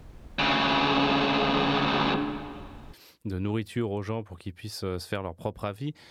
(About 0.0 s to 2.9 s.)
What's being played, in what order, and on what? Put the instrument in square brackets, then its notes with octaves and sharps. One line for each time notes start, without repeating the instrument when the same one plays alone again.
[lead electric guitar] D2 C#3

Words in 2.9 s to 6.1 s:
nourriture aux gens pour qu'ils puissent euh, se faire leur propre avis.